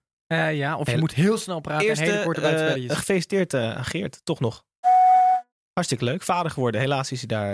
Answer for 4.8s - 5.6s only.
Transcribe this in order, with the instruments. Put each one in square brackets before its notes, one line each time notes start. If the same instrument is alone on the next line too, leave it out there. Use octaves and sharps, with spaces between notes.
[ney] F#5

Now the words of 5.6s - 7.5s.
Hartstikke leuk. Vader geworden. Helaas is hij daar.